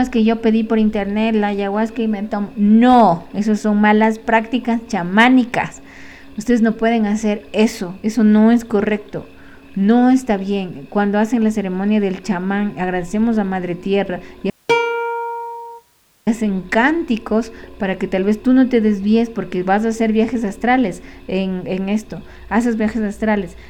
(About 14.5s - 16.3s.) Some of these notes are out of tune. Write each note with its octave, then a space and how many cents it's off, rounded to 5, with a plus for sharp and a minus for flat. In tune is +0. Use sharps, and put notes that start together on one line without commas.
A#4 +5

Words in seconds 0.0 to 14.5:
es que yo pedí por internet la ayahuasca y me tomo. No, eso son malas prácticas chamánicas. Ustedes no pueden hacer eso. Eso no es correcto no está bien. Cuando hacen la ceremonia del chamán, agradecemos a Madre Tierra y